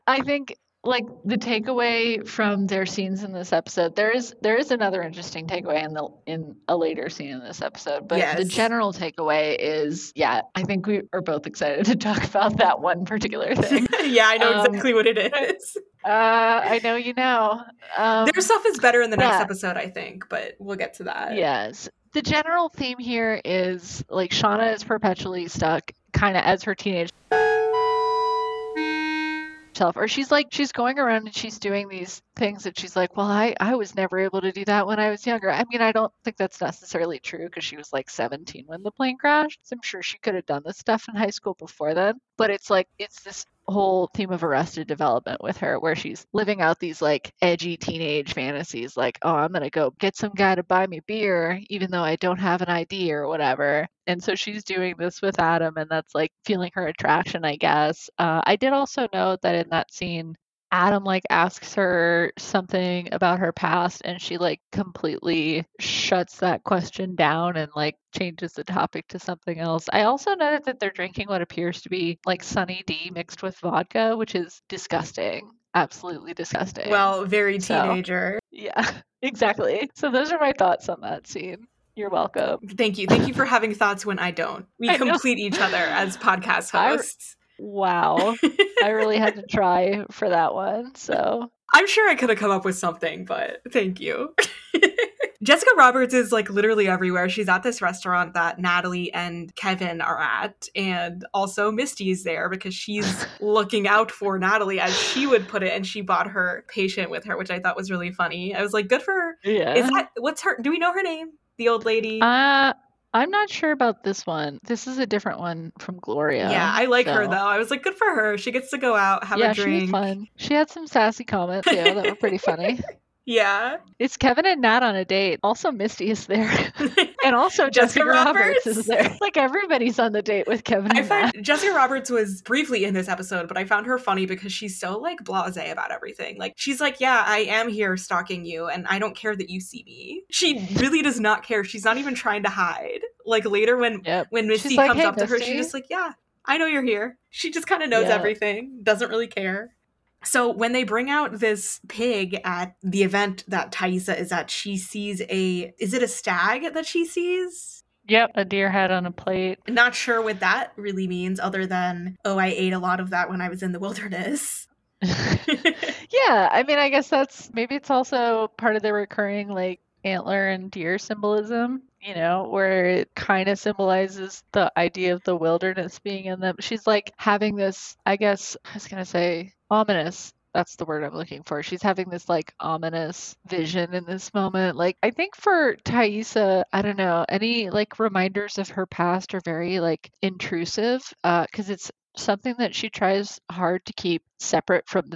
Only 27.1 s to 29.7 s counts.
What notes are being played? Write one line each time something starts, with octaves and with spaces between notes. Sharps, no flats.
A4 F#5 G#5
B5
D#4